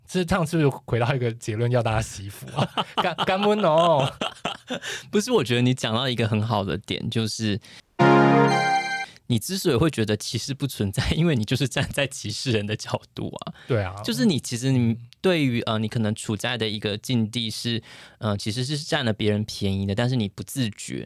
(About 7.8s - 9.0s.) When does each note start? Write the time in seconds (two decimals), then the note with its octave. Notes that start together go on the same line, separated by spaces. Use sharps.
7.99 C#3 F3 G#3 F4 A#4
8.47 G5 C7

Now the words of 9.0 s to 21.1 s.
你之所以会觉得歧视不存在，因为你就是站在歧视人的角度啊。对啊，就是你其实你对于呃，你可能处在的一个境地是，呃，其实是占了别人便宜的，但是你不自觉。